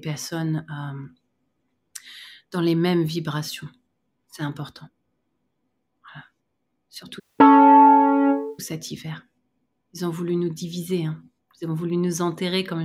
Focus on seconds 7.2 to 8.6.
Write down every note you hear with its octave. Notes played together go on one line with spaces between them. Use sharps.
C#4 A4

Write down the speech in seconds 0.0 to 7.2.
personnes euh, dans les mêmes vibrations. C'est important. Surtout